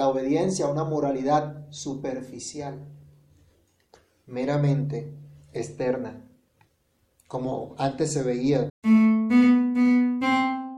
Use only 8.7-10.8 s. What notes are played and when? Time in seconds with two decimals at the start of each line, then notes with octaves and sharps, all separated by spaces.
8.84 A3
9.31 B3
9.76 B3
10.22 C4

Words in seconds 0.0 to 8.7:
la obediencia, a una moralidad superficial. meramente externa, como antes se veía